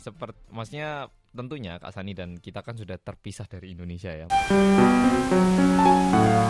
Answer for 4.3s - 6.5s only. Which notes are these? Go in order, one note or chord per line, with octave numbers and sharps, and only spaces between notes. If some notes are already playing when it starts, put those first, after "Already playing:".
Already playing: G5
G3
B2
C4
F#3
C#4
A5
F#3 G#5
A2 F#5
F5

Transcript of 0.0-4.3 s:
Seperti maksudnya tentunya Kak Sani dan kita kan sudah terpisah dari Indonesia ya.